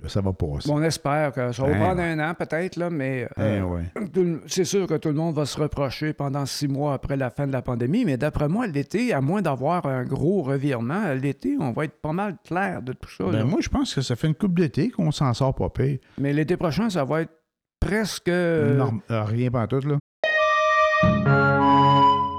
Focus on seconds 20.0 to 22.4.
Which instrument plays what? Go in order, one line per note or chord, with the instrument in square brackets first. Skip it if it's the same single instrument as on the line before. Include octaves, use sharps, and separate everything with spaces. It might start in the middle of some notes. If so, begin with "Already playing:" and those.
[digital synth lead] D#5
[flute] D6
[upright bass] F#2 G#3
[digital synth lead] C#3 [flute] F6
[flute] B5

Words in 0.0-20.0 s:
là. Ça va passer. Bon, on espère que ça va Ben prendre un an, peut-être, là, mais euh, ouais. le- c'est sûr que tout le monde va se reprocher pendant six mois après la fin de la pandémie, mais d'après moi, l'été, à moins d'avoir un gros revirement, l'été, on va être pas mal clair de tout ça. Ben, moi, je pense que ça fait une coupe d'été qu'on s'en sort pas pire. Mais l'été prochain, ça va être presque Norm- euh, rien pas tout, là.